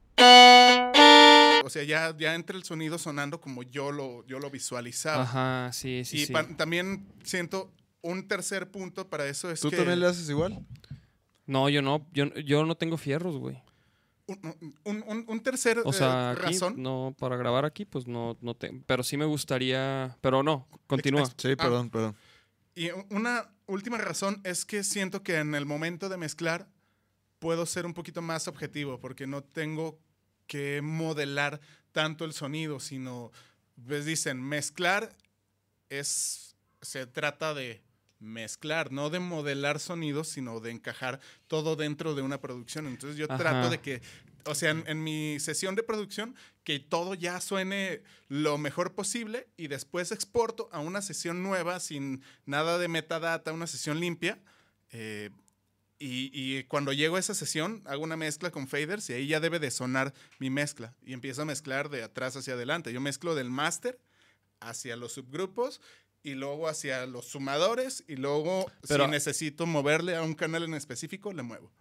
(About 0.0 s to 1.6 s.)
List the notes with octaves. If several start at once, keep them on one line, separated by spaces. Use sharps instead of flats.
B3 F#5
D4 A#4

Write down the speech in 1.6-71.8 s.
O sea, ya, ya entra el sonido sonando como yo lo, yo lo visualizaba. Ajá, sí, sí, y sí. pa- también siento un tercer punto para eso es ¿Tú que también le haces igual? No, yo no. Yo, yo no tengo fierros, güey. un, un- un- un tercer O eh, sea, aquí, razón. no, para grabar aquí, pues no, no te, pero sí me gustaría, pero no, continúa. Ex- Sí, perdón, perdón. Y una última razón es que siento que en el momento de mezclar puedo ser un poquito más objetivo porque no tengo que modelar tanto el sonido, sino, ves, dicen, mezclar es, se trata de mezclar, no de modelar sonidos, sino de encajar todo dentro de una producción. Entonces yo Ajá. trato de que, o sea, en, mi sesión de producción, que todo ya suene lo mejor posible y después exporto a una sesión nueva sin nada de metadata, una sesión limpia. eh, y, y cuando llego a esa sesión, hago una mezcla con faders y ahí ya debe de sonar mi mezcla. Y empiezo a mezclar de atrás hacia adelante. Yo mezclo del máster hacia los subgrupos y luego hacia los sumadores y luego Pero- si necesito moverle a un canal en específico, le muevo.